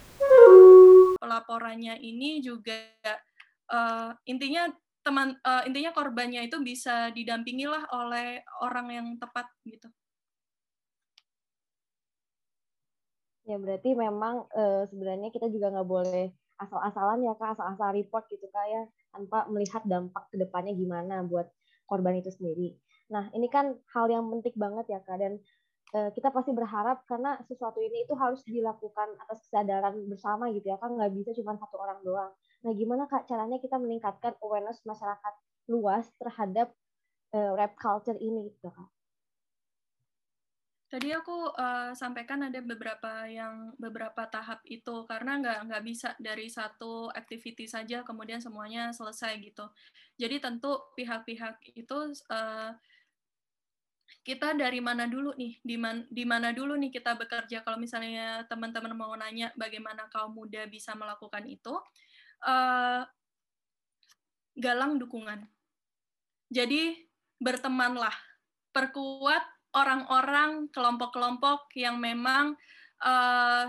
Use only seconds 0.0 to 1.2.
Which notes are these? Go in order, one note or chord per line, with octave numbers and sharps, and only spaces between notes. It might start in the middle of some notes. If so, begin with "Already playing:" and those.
C#5
C5
A#4
F#4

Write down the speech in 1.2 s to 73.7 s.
pelaporannya ini juga uh, intinya teman uh, intinya korbannya itu bisa didampingi lah oleh orang yang tepat gitu. Ya berarti memang uh, sebenarnya kita juga nggak boleh asal-asalan ya kak asal-asal report gitu kak ya tanpa melihat dampak ke depannya gimana buat korban itu sendiri. Nah ini kan hal yang penting banget ya kak dan Eh, kita pasti berharap karena sesuatu ini itu harus dilakukan atas kesadaran bersama gitu ya kan nggak bisa cuma satu orang doang. Nah gimana kak caranya kita meningkatkan awareness masyarakat luas terhadap uh, rap culture ini gitu kak? Tadi aku uh, sampaikan ada beberapa yang beberapa tahap itu karena nggak nggak bisa dari satu activity saja kemudian semuanya selesai gitu. Jadi tentu pihak-pihak itu uh, kita dari mana dulu nih di mana di mana dulu nih kita bekerja kalau misalnya teman-teman mau nanya bagaimana kaum muda bisa melakukan itu uh, galang dukungan jadi bertemanlah perkuat orang-orang kelompok-kelompok yang memang uh,